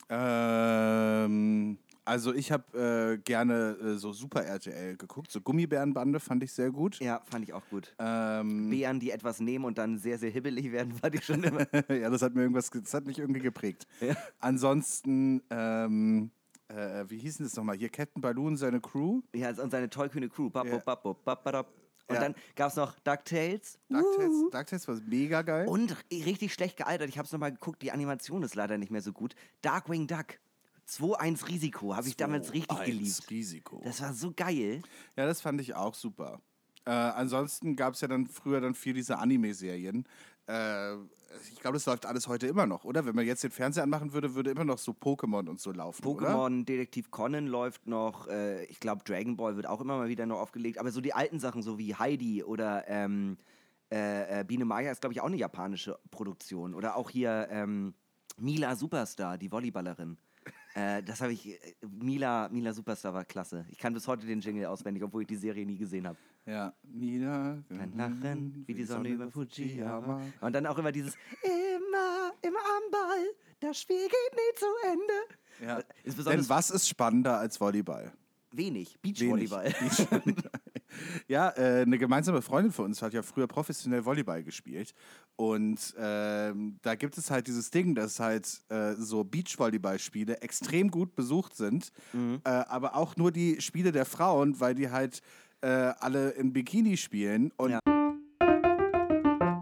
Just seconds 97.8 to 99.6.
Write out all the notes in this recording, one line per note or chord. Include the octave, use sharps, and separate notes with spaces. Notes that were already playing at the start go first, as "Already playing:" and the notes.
D4
F4
D#4
F4
G4
F4
D#4
D4
F3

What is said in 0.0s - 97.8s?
Ähm, also ich habe äh, gerne äh, so Super RTL geguckt. So Gummibärenbande fand ich sehr gut. Ja, fand ich auch gut. Ähm, Bären, die etwas nehmen und dann sehr, sehr hibbelig werden, fand ich schon immer. ja, das hat mir irgendwas, das hat mich irgendwie geprägt. Ansonsten, ähm, äh, wie hieß denn das nochmal? Hier Captain Balloon, seine Crew. ja, und seine tollkühne Crew. Bap, Ja. bap, bap, bap, bap, bap. Und Ja. dann gab es noch DuckTales. DuckTales, Uh. DuckTales war mega geil. Und richtig schlecht gealtert. Ich habe es nochmal geguckt. Die Animation ist leider nicht mehr so gut. Darkwing Duck. 2-1 Risiko. Habe ich damals richtig 2-1 geliebt. Risiko. Das war so geil. Ja, das fand ich auch super. Äh, ansonsten gab es ja dann früher dann viel diese Anime-Serien. Äh, ich glaube, das läuft alles heute immer noch, oder? Wenn man jetzt den Fernseher anmachen würde, würde immer noch so Pokémon und so laufen? Pokémon, Detektiv Conan läuft noch. Äh, ich glaube, Dragon Ball wird auch immer mal wieder noch aufgelegt. Aber so die alten Sachen, so wie Heidi oder ähm, äh, äh, Biene Maya, ist, glaube ich, auch eine japanische Produktion. Oder auch hier ähm, Mila Superstar, die Volleyballerin. Äh, das habe ich. Äh, Mila, Mila Superstar war klasse. Ich kann bis heute den Jingle auswendig, obwohl ich die Serie nie gesehen habe. Ja, Nina. Ein Lachen wie die Sonne über Fujiyama. Und dann auch immer dieses Immer, immer am Ball, das Spiel geht nie zu Ende. Ja. Ist besonders Denn was ist spannender als Volleyball? wenig. Wenig. Beachvolleyball. Ja, äh, eine gemeinsame Freundin von uns hat ja früher professionell Volleyball gespielt. Und ähm, da gibt es halt dieses Ding, dass halt äh, so Beachvolleyball-Spiele extrem gut besucht sind, äh, aber auch nur die Spiele der Frauen, weil die halt äh, alle in Bikini spielen und Ja.